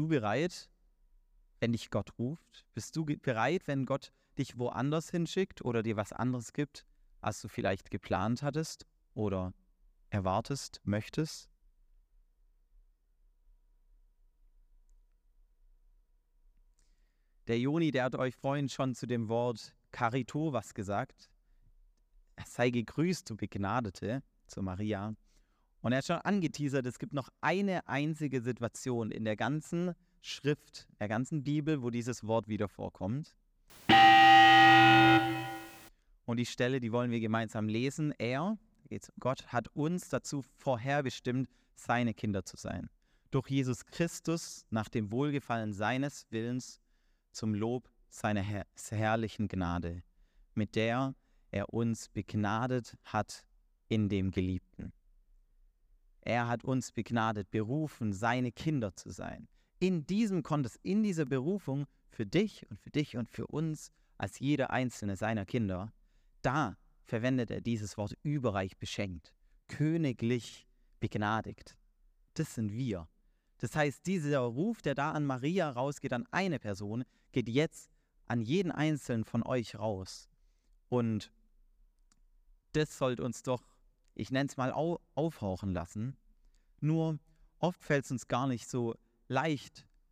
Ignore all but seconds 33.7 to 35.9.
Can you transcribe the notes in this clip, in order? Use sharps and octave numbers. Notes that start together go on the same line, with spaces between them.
E4 G5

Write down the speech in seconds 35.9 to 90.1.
Und die Stelle, die wollen wir gemeinsam lesen. Er, Gott, hat uns dazu vorherbestimmt, seine Kinder zu sein. Durch Jesus Christus nach dem Wohlgefallen seines Willens zum Lob seiner her herrlichen Gnade, mit der er uns begnadet hat in dem Geliebten. Er hat uns begnadet, berufen, seine Kinder zu sein. In diesem Kontext, in dieser Berufung für dich und für dich und für uns als jeder einzelne seiner Kinder, da verwendet er dieses Wort überreich beschenkt, königlich begnadigt. Das sind wir. Das heißt, dieser Ruf, der da an Maria rausgeht, an eine Person, geht jetzt an jeden einzelnen von euch raus. Und das sollte uns doch, ich nenne es mal, au aufhauchen lassen. Nur oft fällt es uns gar nicht so leicht,